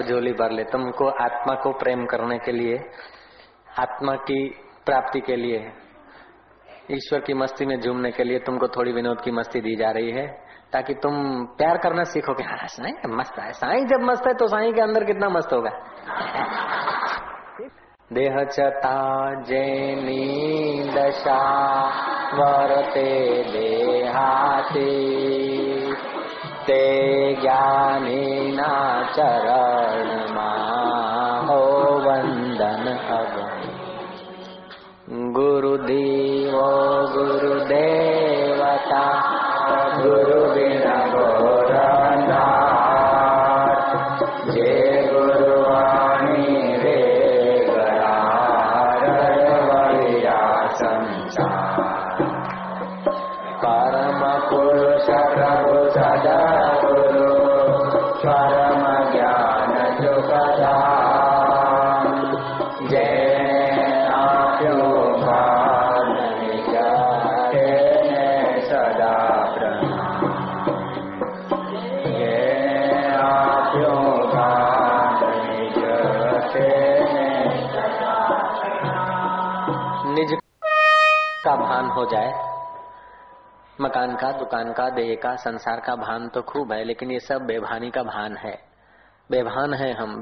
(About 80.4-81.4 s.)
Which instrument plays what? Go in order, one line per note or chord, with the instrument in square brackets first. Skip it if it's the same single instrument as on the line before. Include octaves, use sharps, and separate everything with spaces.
[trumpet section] D#5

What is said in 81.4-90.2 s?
का भान हो जाए। मकान का, दुकान का देह का, संसार का भान तो खूब है, लेकिन ये सब बेभानी का भान है। बेभान है हम।